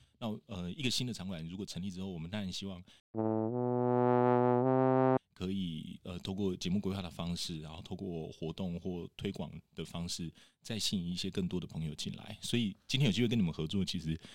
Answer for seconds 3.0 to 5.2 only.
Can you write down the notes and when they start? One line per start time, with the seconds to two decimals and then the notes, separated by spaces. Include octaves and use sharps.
3.15 A2
3.51 B2
4.64 C3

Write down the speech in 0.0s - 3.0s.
那呃，一个新的场馆如果成立之后，我们当然希望。